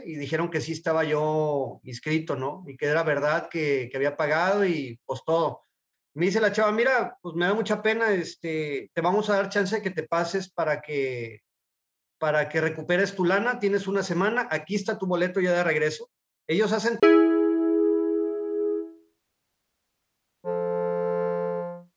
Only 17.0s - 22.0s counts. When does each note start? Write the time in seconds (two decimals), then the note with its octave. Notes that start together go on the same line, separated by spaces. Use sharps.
17.03 E4 G#4
20.45 F3 A4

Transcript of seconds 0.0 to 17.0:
y dijeron que sí estaba yo inscrito, ¿no? Y que era verdad que, que había pagado y pues todo. Me dice la chava, mira, pues me da mucha pena, este, te vamos a dar chance de que te pases para que, para que recuperes tu lana, tienes una semana, aquí está tu boleto ya de regreso. Ellos hacen